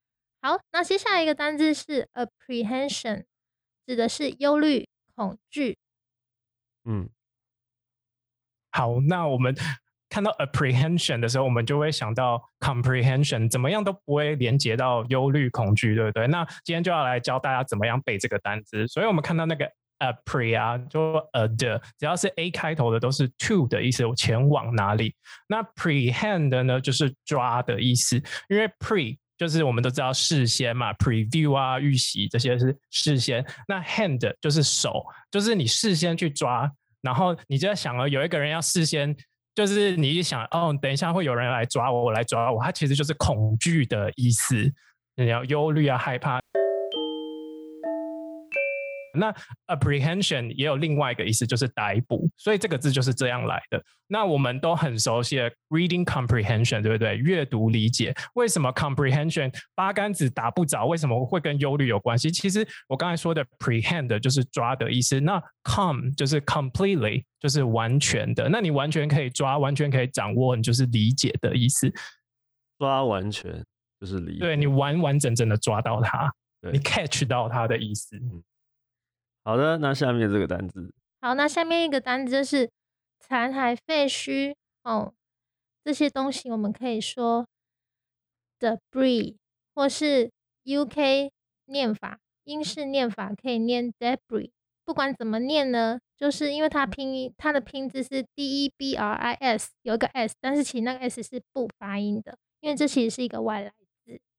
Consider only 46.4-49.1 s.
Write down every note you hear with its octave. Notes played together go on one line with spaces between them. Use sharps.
G4 C#5 D5 E5
D#4 A#4 G7
D#4 E5
C#5 D7 E7